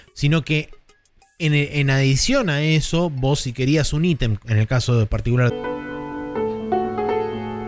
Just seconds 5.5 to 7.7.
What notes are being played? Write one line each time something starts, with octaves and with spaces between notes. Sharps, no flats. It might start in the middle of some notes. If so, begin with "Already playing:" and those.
Already playing: D3 B3 A4 B4
D3 B4
D3
D3
A2 A4
A3
F#4
A2
G#4
A2 A4
A2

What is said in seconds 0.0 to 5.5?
sino que en, en adición a eso, vos si querías un ítem, en el caso de particular